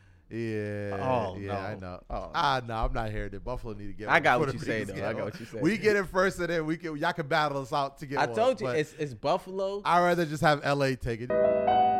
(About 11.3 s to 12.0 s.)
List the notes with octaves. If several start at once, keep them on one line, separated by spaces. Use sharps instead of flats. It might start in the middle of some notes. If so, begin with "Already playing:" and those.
Already playing: A1 A2 G3 B4 D#5
E5
F#5